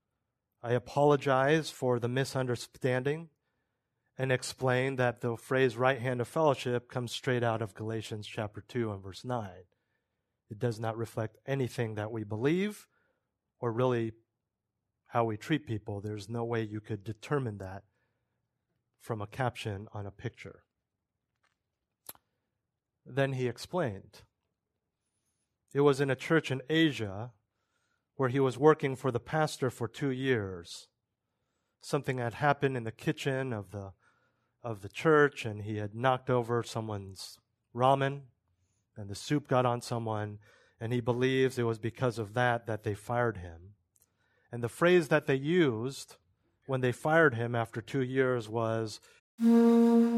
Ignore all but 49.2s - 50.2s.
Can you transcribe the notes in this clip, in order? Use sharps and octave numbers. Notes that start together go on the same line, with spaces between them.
A#3